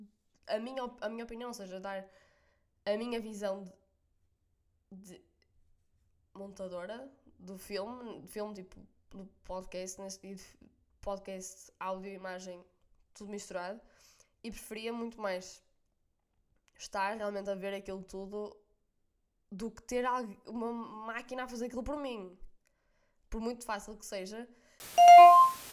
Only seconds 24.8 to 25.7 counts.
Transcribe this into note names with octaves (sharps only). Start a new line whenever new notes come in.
F5
F5
C6